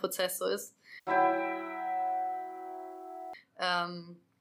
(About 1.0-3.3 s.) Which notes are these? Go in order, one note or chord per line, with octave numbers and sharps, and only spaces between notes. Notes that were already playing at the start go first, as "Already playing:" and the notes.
F#3 E4 E5 G5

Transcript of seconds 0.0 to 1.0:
Prozess so ist.